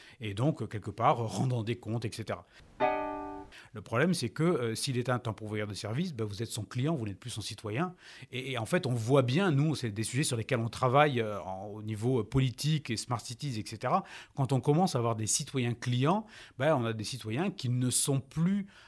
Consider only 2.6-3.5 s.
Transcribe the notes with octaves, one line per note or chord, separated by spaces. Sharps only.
D4 G4 D#5 F#5 G#5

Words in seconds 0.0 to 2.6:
Et donc, euh, quelque part, rendant des comptes, etc.